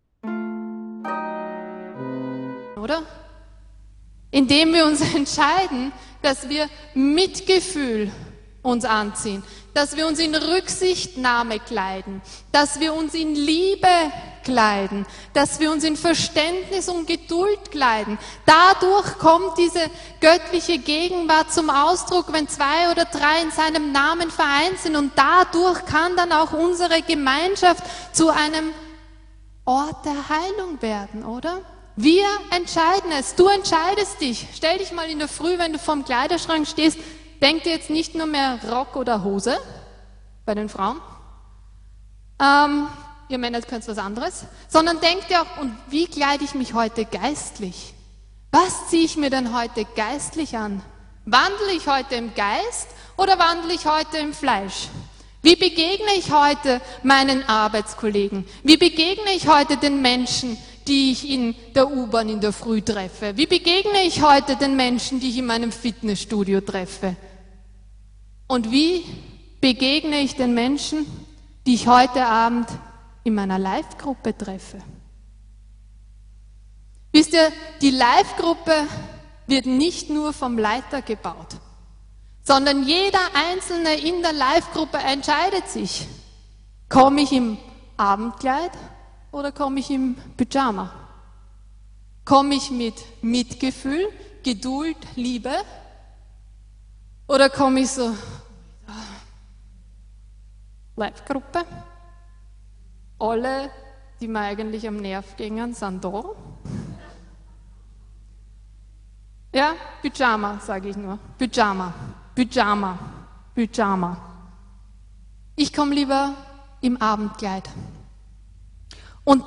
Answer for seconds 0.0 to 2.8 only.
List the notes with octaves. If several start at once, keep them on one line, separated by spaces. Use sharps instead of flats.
A3 F4
F#3 D#4 D#5 G5
C3 B4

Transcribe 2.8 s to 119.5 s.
oder? Indem wir uns entscheiden, dass wir Mitgefühl uns anziehen, dass wir uns in Rücksichtnahme kleiden, dass wir uns in Liebe kleiden, dass wir uns in Verständnis und Geduld kleiden. Dadurch kommt diese göttliche Gegenwart zum Ausdruck, wenn zwei oder drei in seinem Namen vereint sind und dadurch kann dann auch unsere Gemeinschaft zu einem Ort der Heilung werden, oder? Wir entscheiden es. Du entscheidest dich. Stell dich mal in der Früh, wenn du vorm Kleiderschrank stehst, denk dir jetzt nicht nur mehr Rock oder Hose bei den Frauen. Ähm, ihr Männer könnt was anderes, sondern denkt ihr auch, und wie kleide ich mich heute geistlich? Was ziehe ich mir denn heute geistlich an? Wandle ich heute im Geist oder wandle ich heute im Fleisch? Wie begegne ich heute meinen Arbeitskollegen? Wie begegne ich heute den Menschen, die ich in der U-Bahn in der Früh treffe? Wie begegne ich heute den Menschen, die ich in meinem Fitnessstudio treffe? Und wie begegne ich den Menschen, die ich heute Abend in meiner Live-Gruppe treffe? Wisst ihr, die Live-Gruppe wird nicht nur vom Leiter gebaut, sondern jeder Einzelne in der Live-Gruppe entscheidet sich, komme ich im Abendkleid oder komme ich im Pyjama? Komme ich mit Mitgefühl, Geduld, Liebe oder komme ich so, Live-Gruppe, alle, die mir eigentlich am Nerv gingen, sind da. Ja, Pyjama, sage ich nur. Pyjama, Pyjama, Pyjama. Ich komme lieber im Abendkleid. Und